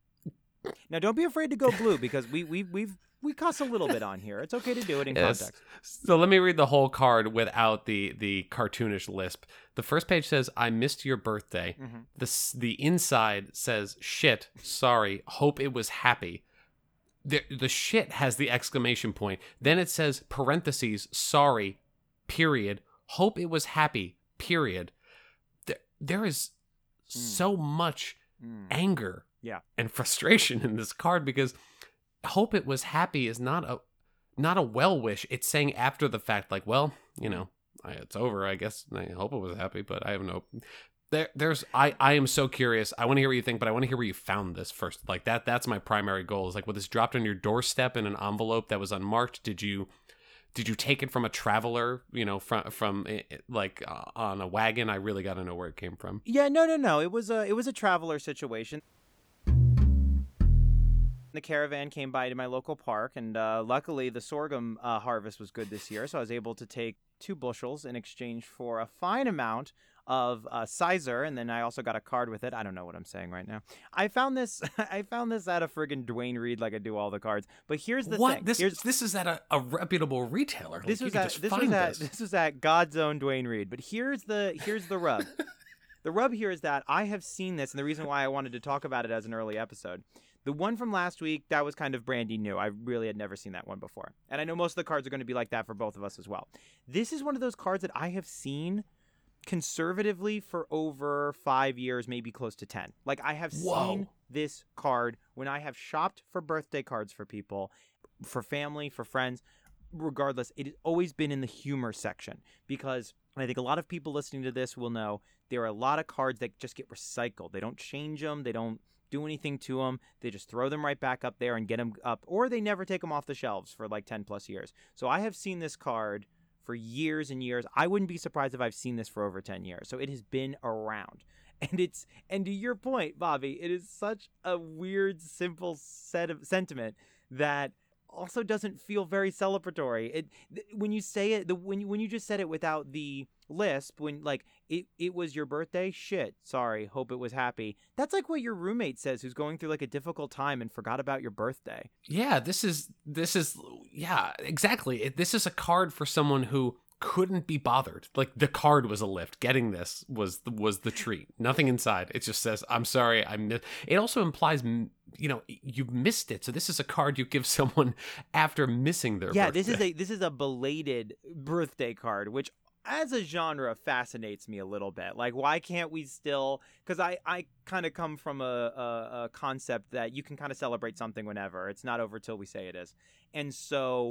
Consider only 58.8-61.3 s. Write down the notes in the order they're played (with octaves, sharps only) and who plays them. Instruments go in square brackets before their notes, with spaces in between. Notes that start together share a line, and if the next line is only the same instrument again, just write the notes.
[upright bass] D2 B2
C#2 F#3
E1